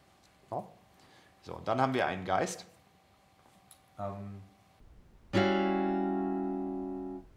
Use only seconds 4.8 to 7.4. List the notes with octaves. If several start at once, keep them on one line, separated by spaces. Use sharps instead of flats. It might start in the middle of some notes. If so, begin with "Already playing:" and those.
G3 C#4 E4 F#4 F5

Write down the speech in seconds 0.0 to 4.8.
Ja? So, und dann haben wir einen Geist. Ähm,